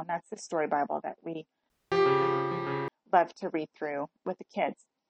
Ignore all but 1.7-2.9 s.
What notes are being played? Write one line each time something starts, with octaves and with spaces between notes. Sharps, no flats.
F3 G4
C#3
F3
C#3
F3
C#3